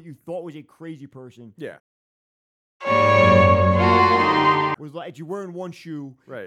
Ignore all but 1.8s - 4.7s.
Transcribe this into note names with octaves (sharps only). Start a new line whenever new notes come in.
G#2 F3 G3 A#3 C#5
F#2 A#3
A3 A#3 F4 F#4 F#5 A5 C6
D3 D#4 G4 A5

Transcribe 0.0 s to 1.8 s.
you thought was a crazy person Yeah.